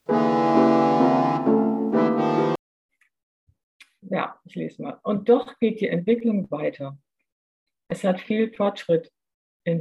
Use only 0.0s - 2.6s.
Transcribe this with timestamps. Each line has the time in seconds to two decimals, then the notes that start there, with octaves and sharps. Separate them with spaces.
0.08 D3 E3 A#3 D#4 G#4 B4
0.54 A#3 C#4 E4 G4 B4
1.00 C4 F4 A#4
1.46 A3 C#4 F4 A4
1.91 D3 E3 A#3 D#4 G4 B4 E5
2.14 D#3 F3
2.37 E4 G4 B4